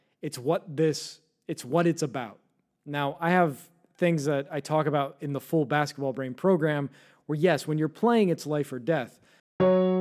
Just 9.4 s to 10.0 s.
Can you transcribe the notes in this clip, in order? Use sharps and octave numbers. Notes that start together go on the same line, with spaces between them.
F#3 C#5